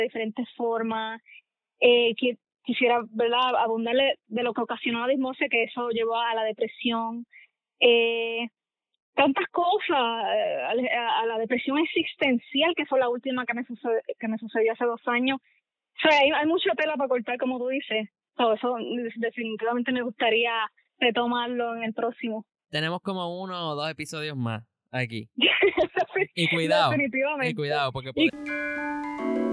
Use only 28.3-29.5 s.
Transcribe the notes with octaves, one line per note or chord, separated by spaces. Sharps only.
D4
D5 C6 F#6 G#6 C7 D7
D4 A5
B5 C7
A#3 C#4 D#4 F#4 E5 C#6
D#4 F4 B4 C#5